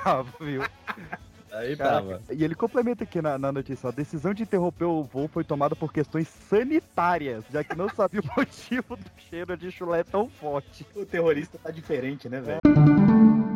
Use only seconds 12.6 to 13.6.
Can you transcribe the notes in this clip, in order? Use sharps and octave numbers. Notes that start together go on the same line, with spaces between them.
D4
D3
D4
G3
A3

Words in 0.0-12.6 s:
Tava, viu? Aí Caraca. tava. E ele complementa aqui na, na notícia: ó, a decisão de interromper o voo foi tomada por questões sanitárias, já que não sabia o motivo do cheiro de chulé tão forte. O terrorista tá diferente, né, velho?